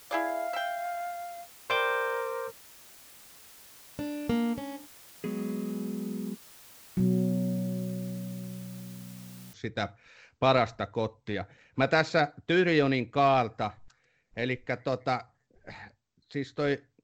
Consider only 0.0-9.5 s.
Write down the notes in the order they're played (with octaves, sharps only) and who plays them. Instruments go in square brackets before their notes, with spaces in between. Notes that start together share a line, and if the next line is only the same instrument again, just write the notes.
[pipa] E4 G#4 D5 [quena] F5
[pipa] E5 G5
[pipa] G3 D5 G5 [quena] A#4 [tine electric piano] C5 D6 G6
[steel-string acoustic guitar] D4
A#3
C#4
[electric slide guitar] F#3 G#3 B3 G#4
[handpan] B2 F#3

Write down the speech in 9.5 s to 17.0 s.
sitä parasta kottia. Mä tässä Tyrionin kaalta, eli tota, siis toi,